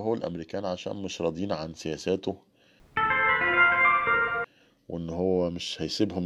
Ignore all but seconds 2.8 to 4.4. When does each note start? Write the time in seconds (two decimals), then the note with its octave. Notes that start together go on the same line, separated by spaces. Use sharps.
2.97 A4
3.10 C5
3.29 B4
3.41 F4
3.54 F5
3.72 C5
3.85 D6
4.07 A#4
4.28 F5